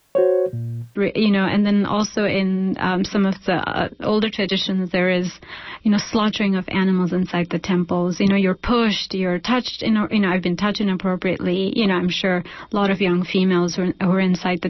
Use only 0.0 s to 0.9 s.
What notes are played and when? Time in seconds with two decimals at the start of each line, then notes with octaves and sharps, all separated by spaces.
0.15 F#4 C5 C#5
0.53 A#2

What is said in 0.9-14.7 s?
re- you know and then also in um, some of the uh, older traditions there is you know slaughtering of animals inside the temples. You know you're pushed you're touched know, you know I've been touched inappropriately. You know I'm sure a lot of young females who were inside the